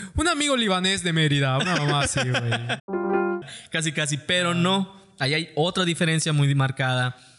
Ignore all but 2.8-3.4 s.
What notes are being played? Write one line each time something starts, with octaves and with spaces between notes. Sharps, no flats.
G3
F4
G3
G4
F4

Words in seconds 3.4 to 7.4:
Casi, casi, pero no. Ahí hay otra diferencia muy marcada